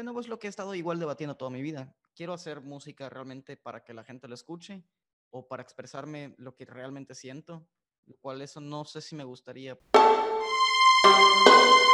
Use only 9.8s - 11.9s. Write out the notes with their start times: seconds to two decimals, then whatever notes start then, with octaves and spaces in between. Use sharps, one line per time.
9.94 A4 A5
10.38 C6
11.04 G3
11.46 B4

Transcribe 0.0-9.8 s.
de nuevo es lo que he estado igual debatiendo toda mi vida. Quiero hacer música realmente para que la gente lo escuche o para expresarme lo que realmente siento, lo cual eso no sé si me gustaría